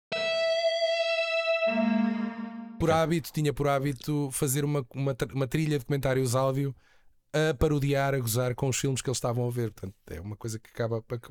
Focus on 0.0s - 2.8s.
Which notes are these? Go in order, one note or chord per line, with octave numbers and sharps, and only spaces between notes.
E5
G#3 A#3